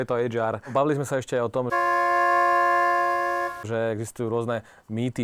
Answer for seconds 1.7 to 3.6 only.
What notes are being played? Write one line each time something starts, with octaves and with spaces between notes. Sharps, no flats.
F4 C#5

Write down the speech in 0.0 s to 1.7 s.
je to HR. Bavili sme sa ešte aj o tom,